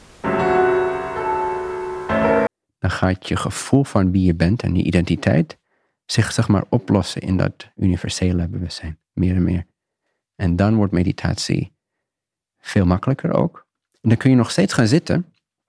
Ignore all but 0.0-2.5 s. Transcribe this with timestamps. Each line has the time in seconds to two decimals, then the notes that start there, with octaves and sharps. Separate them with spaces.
0.24 C#2 C3 F#3 A3
0.39 F#4
0.55 F#4
1.16 A4
2.09 A1 A2 A3 C#4 C5
2.24 A#4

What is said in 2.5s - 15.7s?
dan gaat je gevoel van wie je bent en je identiteit zich zeg maar oplossen in dat universele bewustzijn. Meer en meer. En dan wordt meditatie veel makkelijker ook. En dan kun je nog steeds gaan zitten.